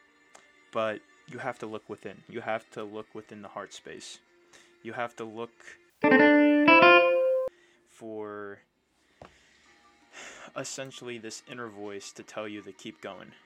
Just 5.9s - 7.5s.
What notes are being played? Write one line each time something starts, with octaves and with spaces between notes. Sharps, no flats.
D4 A4
C4
D4
E4 C5
F4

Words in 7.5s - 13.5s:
for essentially this inner voice to tell you to keep going.